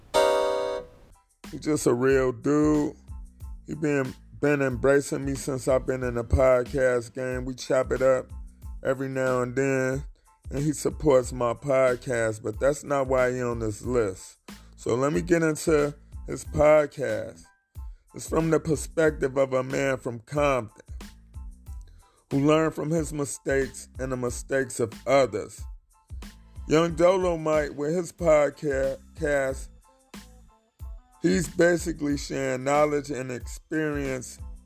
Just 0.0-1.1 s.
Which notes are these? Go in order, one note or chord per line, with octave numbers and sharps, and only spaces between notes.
B3 C#4 D#4 G4 C#5 F5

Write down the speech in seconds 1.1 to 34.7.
He's just a real dude. He been been embracing me since I've been in the podcast game. We chop it up every now and then, and he supports my podcast, but that's not why he on this list. So let me get into his podcast. It's from the perspective of a man from Compton who learned from his mistakes and the mistakes of others. Young Dolomite, with his podcast, he's basically sharing knowledge and experience